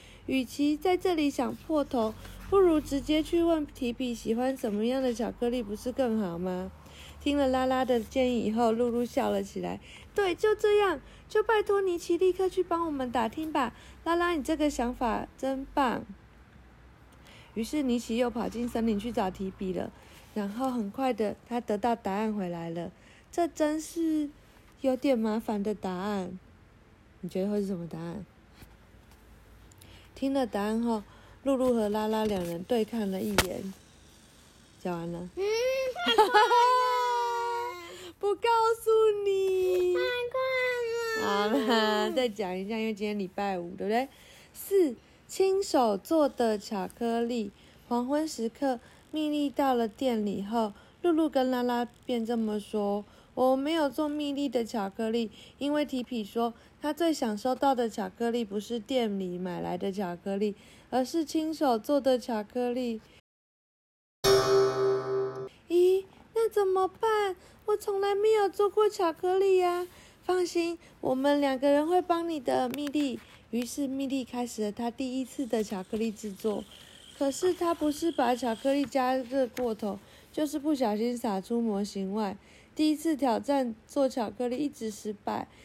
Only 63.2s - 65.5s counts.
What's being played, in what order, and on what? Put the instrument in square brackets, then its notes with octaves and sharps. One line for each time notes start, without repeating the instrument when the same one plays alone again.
[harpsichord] D#2 C3 D5 D#5 C#6 D#6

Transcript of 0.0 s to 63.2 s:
：“与其在这里想破头，不如直接去问提比喜欢什么样的巧克力，不是更好吗？”听了拉拉的建议以后，露露笑了起来。对，就这样，就拜托尼奇立刻去帮我们打听吧。拉拉，你这个想法真棒。于是尼奇又跑进森林去找提笔了。然后很快的，他得到答案回来了。这真是有点麻烦的答案。你觉得会是什么答案？听了答案后，露露和拉拉两人对看了一眼。讲完了。嗯，太快了！不告诉你。太快了。好了，再讲一下，因为今天礼拜五，对不对？四，亲手做的巧克力。黄昏时刻，蜜莉到了店里后，露露跟拉拉便这么说：“我没有做蜜莉的巧克力，因为提皮说他最想收到的巧克力不是店里买来的巧克力，而是亲手做的巧克力。